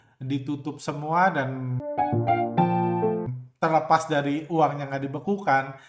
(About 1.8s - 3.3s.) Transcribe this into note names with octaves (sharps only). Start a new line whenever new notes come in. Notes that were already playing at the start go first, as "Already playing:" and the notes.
Already playing: D4
F#5 G#5
A#2
F5 G5
F3 G5 A5
A3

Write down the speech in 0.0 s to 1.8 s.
ditutup semua dan